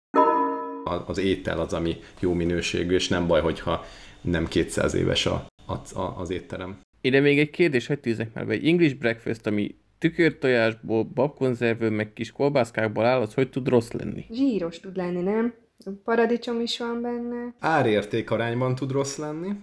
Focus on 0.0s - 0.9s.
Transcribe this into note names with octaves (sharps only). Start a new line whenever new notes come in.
C#4 E4 A#4 D#5 B5